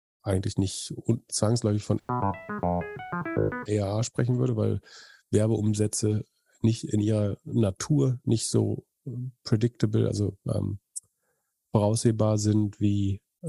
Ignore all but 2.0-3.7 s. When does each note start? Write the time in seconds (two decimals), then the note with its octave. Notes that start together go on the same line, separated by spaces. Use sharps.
2.09 B2
2.22 G2
2.34 E5
2.49 G#3
2.63 F2
2.81 G#4
2.99 F#5
3.12 F3
3.25 E4
3.37 G#1
3.52 B3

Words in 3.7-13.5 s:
AAA sprechen würde, weil Werbeumsätze nicht in ihrer Natur nicht so predictable, also ähm, voraussehbar sind wie äh,